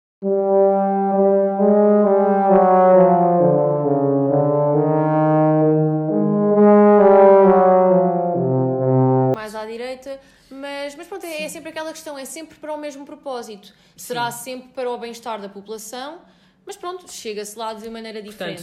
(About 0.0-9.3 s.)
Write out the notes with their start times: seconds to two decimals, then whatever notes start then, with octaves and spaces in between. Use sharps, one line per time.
0.24 G3
1.15 G3
1.59 G#3
2.04 G3
2.49 F#3
2.95 F3
3.40 D3
3.85 C#3
4.30 D3
4.74 D#3
5.65 D#3
6.10 G#3
6.54 G#3
6.99 G3
7.44 F#3
7.90 F3
8.35 C3
8.79 C3